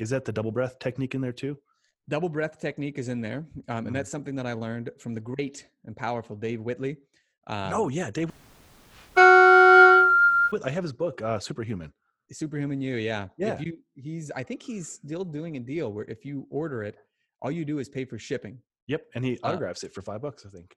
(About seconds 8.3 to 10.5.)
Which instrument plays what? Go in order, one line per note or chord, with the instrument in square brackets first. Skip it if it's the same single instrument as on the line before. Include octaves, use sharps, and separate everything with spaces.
[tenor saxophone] F#4 [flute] F6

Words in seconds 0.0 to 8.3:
Is that the double breath technique in there too? Double breath technique is in there, um, and that's something that I learned from the great and powerful Dave Whitley. Um, oh yeah, Dave.